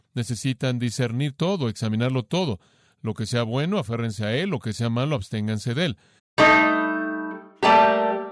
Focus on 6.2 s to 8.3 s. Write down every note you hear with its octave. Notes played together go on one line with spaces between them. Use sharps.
G3 A3 D#4
G3 A3 A#3 G4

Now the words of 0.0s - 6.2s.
Necesitan discernir todo, examinarlo todo. Lo que sea bueno, aférrense a él, lo que sea malo, absténganse de él.